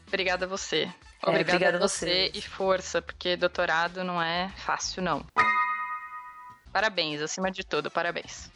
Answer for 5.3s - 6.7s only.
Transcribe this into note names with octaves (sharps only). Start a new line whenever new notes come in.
B5 D#6 A#6 C7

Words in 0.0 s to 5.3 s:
obrigada a você. É, obrigada, a você e força, porque doutorado não é fácil, não.